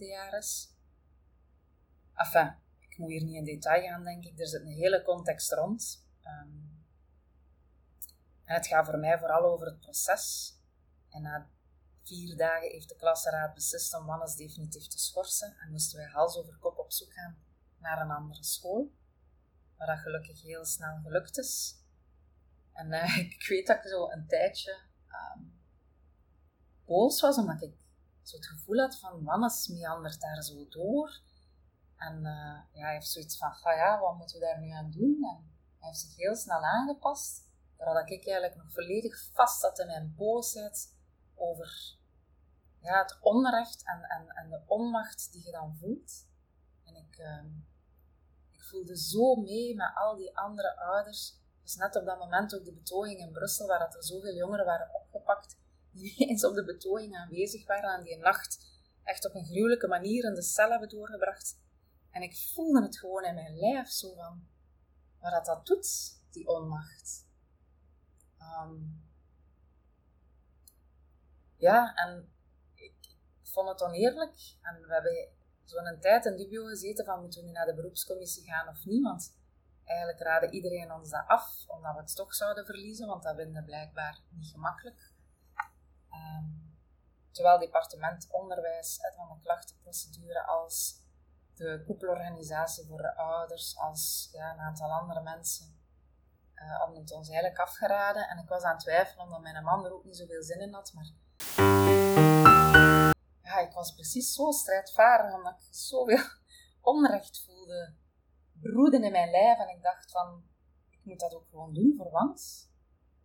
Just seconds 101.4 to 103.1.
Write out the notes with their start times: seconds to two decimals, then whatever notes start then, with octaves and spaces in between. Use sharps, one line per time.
101.58 G2
101.87 G3
102.16 D#3
102.45 D#2 E6
102.74 D#3 F#6